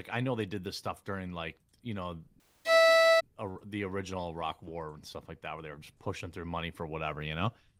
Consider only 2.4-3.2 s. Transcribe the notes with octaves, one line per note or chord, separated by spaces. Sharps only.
E5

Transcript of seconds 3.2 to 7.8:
a, the original Iraq War and stuff like that, where they were just pushing through money for whatever, you know.